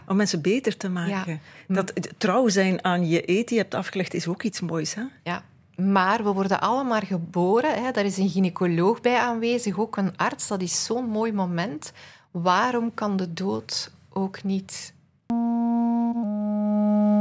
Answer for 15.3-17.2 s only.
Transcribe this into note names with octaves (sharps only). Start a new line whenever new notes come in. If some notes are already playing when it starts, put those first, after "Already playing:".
Already playing: A#3
A#3
G#3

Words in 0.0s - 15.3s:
om mensen beter te maken. Dat het trouw zijn aan je eed die je hebt afgelegd is ook iets moois. Hè? ja. Maar we worden allemaal geboren. Hè. Daar is een gynaecoloog bij aanwezig, ook een arts. Dat is zo'n mooi moment. Waarom kan de dood ook niet